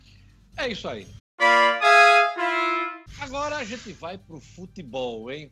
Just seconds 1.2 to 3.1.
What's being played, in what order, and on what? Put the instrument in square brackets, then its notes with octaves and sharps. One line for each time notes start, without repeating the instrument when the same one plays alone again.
[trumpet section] A#3 F4 D5 B5
G#4 E5 F5 G#5 D#6
E4 F4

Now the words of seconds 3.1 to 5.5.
Agora a gente vai para o futebol, hein?